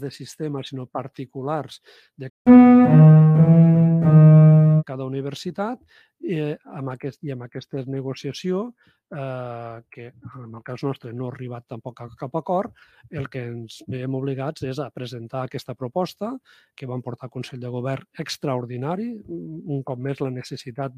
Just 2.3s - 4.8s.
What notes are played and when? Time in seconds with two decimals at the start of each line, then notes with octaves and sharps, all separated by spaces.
2.47 B3
2.89 D#3
3.36 E3
4.03 D#3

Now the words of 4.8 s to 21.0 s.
cada universitat i amb, aquest, i amb aquesta negociació, eh, que en el cas nostre no ha arribat tampoc a cap acord, el que ens veiem obligats és a presentar aquesta proposta que van portar al Consell de Govern extraordinari, un cop més la necessitat,